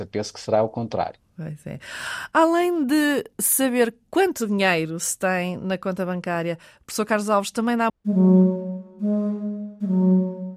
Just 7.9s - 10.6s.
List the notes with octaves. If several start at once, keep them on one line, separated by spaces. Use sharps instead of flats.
G#3
F#3
G#3
G#3
F#3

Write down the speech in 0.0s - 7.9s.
Penso que será o contrário. Pois é. Além de saber quanto dinheiro se tem na conta bancária, professor Carlos Alves também dá